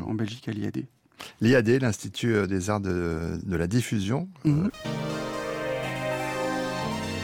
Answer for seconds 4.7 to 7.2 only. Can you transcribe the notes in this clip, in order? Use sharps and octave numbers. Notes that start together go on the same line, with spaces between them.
D#5
C3 D#3 A3 D#4 A#4 D5
C5 D#5
C5 D#5
C3 F#3 C4 D#4 C5 D#5
C5 D#5
A5
D#5 G5
F#2 D#3 A3 C4 C6
A#5
A5